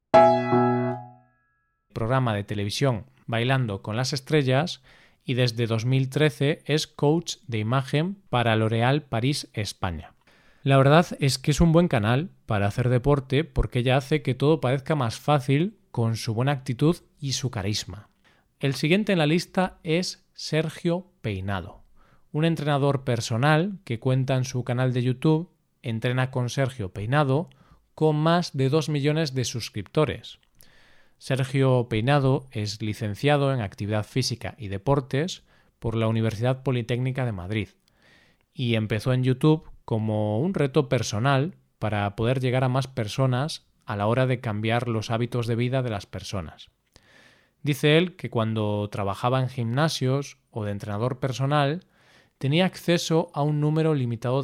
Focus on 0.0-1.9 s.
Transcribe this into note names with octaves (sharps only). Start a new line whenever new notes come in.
B2 E5 G#5
B2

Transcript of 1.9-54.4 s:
programa de televisión Bailando con las Estrellas y desde 2013 es coach de imagen para L'Oréal París España. La verdad es que es un buen canal para hacer deporte porque ella hace que todo parezca más fácil con su buena actitud y su carisma. El siguiente en la lista es Sergio Peinado, un entrenador personal que cuenta en su canal de YouTube Entrena con Sergio Peinado con más de 2 millones de suscriptores. Sergio Peinado es licenciado en Actividad Física y Deportes por la Universidad Politécnica de Madrid y empezó en YouTube como un reto personal para poder llegar a más personas a la hora de cambiar los hábitos de vida de las personas. Dice él que cuando trabajaba en gimnasios o de entrenador personal tenía acceso a un número limitado